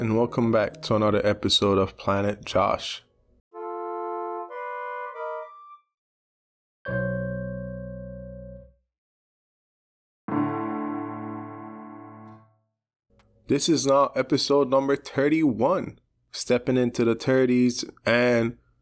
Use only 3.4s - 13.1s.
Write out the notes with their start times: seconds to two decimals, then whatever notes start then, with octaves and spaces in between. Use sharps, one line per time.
3.54 F4 A4
4.50 B4 D5 C6
5.15 A#4 D#5 B5 D6
5.41 D6
6.85 B1 C5 C#5 G6
10.28 A2 D3